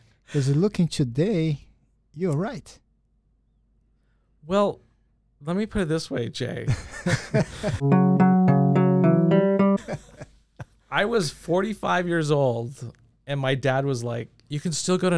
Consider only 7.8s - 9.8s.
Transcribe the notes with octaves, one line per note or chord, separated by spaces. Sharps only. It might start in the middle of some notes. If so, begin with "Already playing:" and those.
Already playing: C#3
F#3
F#3
C#3
F#3
E3
G3
G3